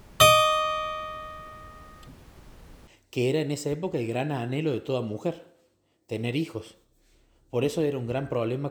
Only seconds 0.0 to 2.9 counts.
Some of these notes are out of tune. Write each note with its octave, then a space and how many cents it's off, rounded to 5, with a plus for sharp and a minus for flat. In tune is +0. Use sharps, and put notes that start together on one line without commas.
D#5 -5 D6 -30